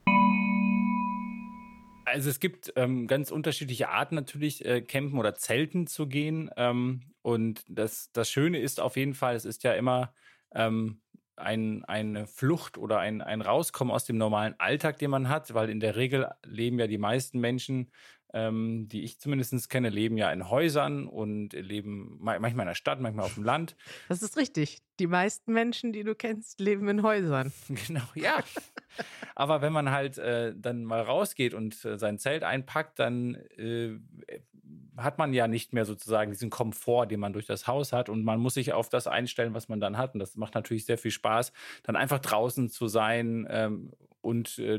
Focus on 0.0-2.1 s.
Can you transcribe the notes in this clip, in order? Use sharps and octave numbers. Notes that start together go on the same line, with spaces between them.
G3 A#3 B5 C#7 D#7